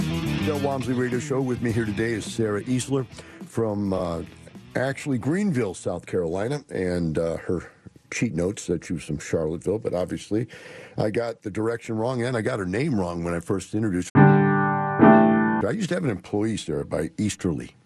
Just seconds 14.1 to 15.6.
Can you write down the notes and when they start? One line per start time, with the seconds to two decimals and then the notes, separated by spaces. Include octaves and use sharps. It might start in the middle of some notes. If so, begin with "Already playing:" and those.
14.15 D3 G3 D4
14.99 E3 A3 D4 G4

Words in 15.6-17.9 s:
her. I used to have an employee, Sarah, by Easterly.